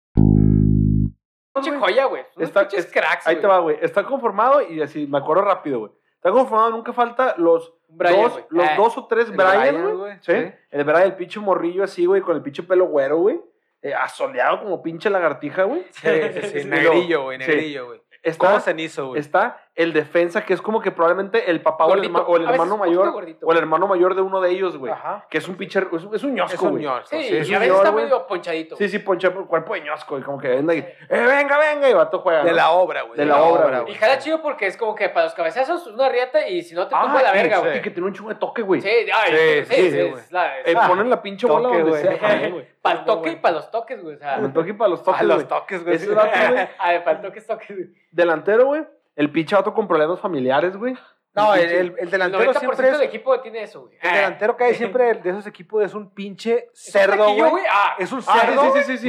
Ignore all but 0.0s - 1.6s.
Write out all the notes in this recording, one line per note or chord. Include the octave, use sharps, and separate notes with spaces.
G#1